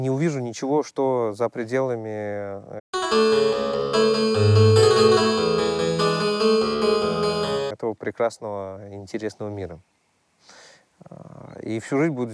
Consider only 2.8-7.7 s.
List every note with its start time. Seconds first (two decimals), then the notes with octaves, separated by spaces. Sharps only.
2.94 F#4
3.02 E4
3.11 A3 D4
3.32 C#3
3.53 C#2
3.74 C#2
3.94 A3 E4
4.14 A3
4.35 G#2
4.56 A3
4.76 B2 A4
4.83 G#4
4.91 F#4
4.96 A3 G#4
5.12 F#4
5.17 A3 E4
5.38 E2
5.58 E3
5.79 E3
5.99 G#3 D4
6.20 G#3
6.40 A3
6.62 D2
6.82 G#3
7.02 E2
7.23 G#3
7.43 C#3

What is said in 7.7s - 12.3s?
этого прекрасного интересного мира. И всю жизнь буду